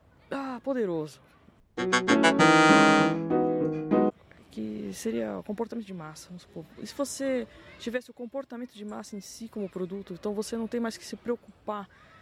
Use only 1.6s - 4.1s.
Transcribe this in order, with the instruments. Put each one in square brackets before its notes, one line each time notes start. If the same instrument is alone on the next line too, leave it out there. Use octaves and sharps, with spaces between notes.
[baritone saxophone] B2 [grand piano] F#3
[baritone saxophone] B2
[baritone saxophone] B2 [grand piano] A3 C#4 E4
[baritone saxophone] E3
[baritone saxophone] D#3 [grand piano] E3
[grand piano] G#3 C#4 E4
E3
B3 D#4 F#4
D#3
G#3 B3 D#4 F#4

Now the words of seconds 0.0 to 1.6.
ah, poderoso,